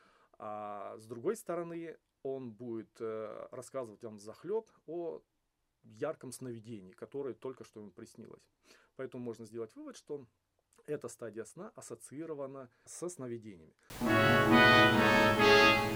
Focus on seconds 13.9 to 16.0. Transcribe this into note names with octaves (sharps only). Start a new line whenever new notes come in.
B2
A2 C#4 F#4 C#5 E5
C#3
B2
A2
B2 E4 B4 D#5 F#5
A2
G#2 D#4 A4 C#5
B2
A2
G#2 A3 C#4 G#4
A2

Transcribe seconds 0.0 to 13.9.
А с другой стороны, он будет рассказывать вам захлеб о ярком сновидении, которое только что ему приснилось. Поэтому можно сделать вывод, что эта стадия сна ассоциирована со сновидениями.